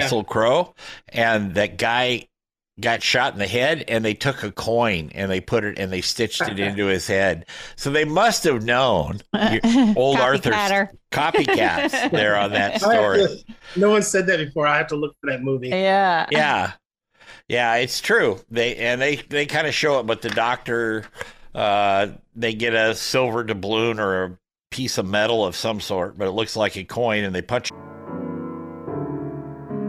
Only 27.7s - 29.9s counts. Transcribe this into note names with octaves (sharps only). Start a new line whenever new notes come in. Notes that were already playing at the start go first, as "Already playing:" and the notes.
Already playing: F#2 D3 A3 E4
F#2 E3 B3
D2 C#3 F#3 A3 E4
C#3 G#3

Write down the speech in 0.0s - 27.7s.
Russell Crowe and that guy got shot in the head and they took a coin and they put it and they stitched it into his head. So they must have known old Arthur's copycats there on that story. no one said that before. I have to look for that movie. Yeah. Yeah. Yeah, it's true. They and they they kind of show it, but the doctor, uh, they get a silver doubloon or a piece of metal of some sort, but it looks like a coin, and they punch